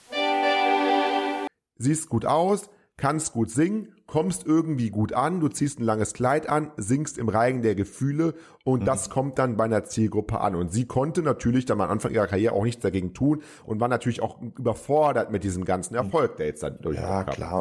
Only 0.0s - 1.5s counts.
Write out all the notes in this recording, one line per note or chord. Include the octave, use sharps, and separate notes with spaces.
B3 D4 G4 D5
D5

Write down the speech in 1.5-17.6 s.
siehst gut aus, kannst gut singen, kommst irgendwie gut an, du ziehst ein langes Kleid an, singst im Reigen der Gefühle und das kommt dann bei einer Zielgruppe an. Und sie konnte natürlich dann am Anfang ihrer Karriere auch nichts dagegen tun und war natürlich auch überfordert mit diesem ganzen Erfolg, der jetzt dann durch Ja, klar.